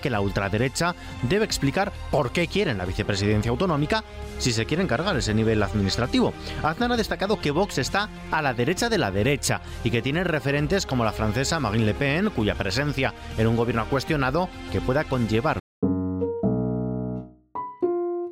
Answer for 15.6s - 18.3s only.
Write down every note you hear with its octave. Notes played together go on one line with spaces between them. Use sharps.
F#2
A#4
B1
B5
F4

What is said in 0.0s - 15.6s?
que la ultraderecha debe explicar por qué quieren la vicepresidencia autonómica si se quieren cargar ese nivel administrativo. Aznar ha destacado que Vox está a la derecha de la derecha y que tiene referentes como la francesa Marine Le Pen, cuya presencia en un gobierno cuestionado que pueda conllevar